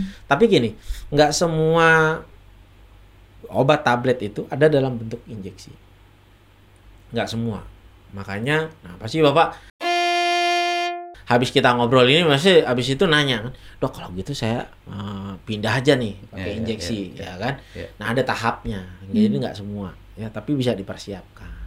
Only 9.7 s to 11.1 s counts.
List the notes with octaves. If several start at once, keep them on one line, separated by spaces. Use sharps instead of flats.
F4